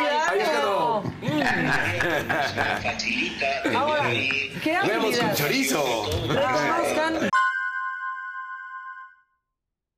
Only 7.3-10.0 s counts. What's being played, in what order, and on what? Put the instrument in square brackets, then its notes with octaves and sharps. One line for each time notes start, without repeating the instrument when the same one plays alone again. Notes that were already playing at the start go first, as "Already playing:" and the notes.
[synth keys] C6 F#6 G6